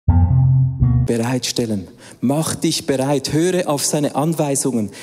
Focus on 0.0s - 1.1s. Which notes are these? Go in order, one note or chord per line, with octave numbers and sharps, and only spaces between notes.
F2 F3 B3
C3
D2 B2 A#3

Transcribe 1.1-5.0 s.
bereitstellen. Mach dich bereit, höre auf seine Anweisungen.